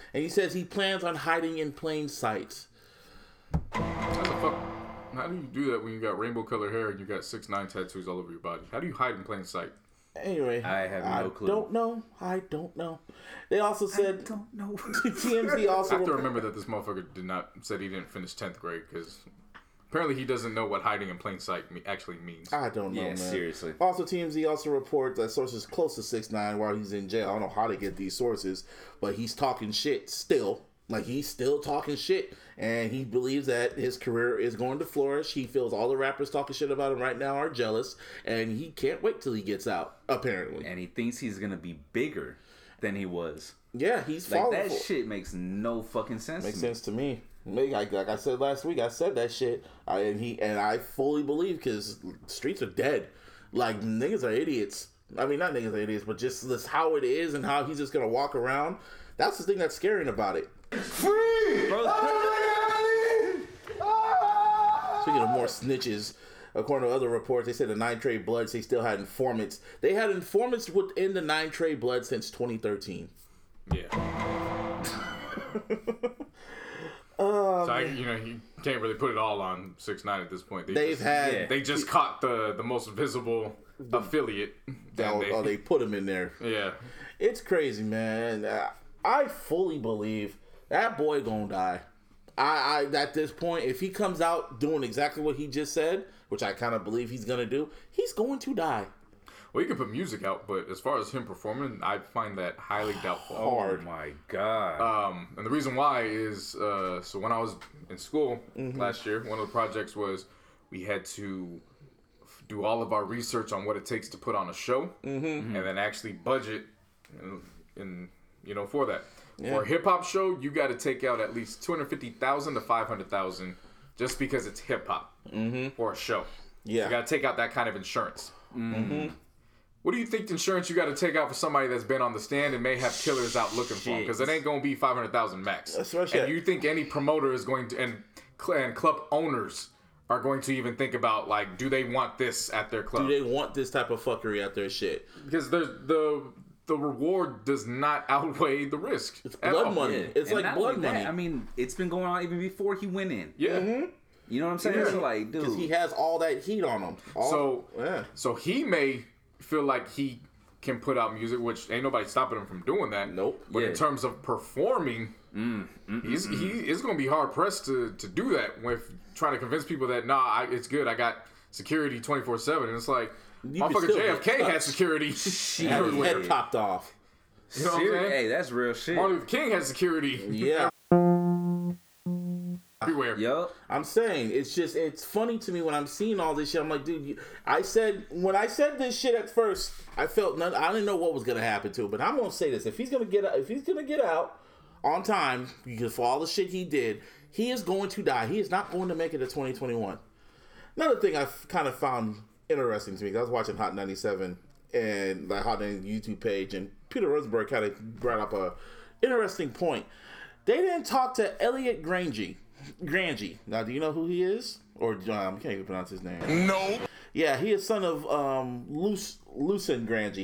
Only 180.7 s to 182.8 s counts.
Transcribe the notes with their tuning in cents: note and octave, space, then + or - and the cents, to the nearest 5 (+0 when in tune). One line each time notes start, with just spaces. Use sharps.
F3 +5
F3 +20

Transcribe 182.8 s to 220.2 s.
everywhere. Yup. I'm saying it's just it's funny to me when I'm seeing all this shit. I'm like, dude, you, I said when I said this shit at first, I felt none. I didn't know what was gonna happen to him, but I'm gonna say this: if he's gonna get out, if he's gonna get out on time because for all the shit he did, he is going to die. He is not going to make it to 2021. Another thing I kind of found interesting to me. I was watching Hot 97 and like Hot 90 YouTube page, and Peter Rosenberg kind of brought up a interesting point. They didn't talk to Elliott Grainge. Grainge. Now, do you know who he is? Or um, I can't even pronounce his name. No. Yeah, he is son of um, Luc- Lucian Grainge.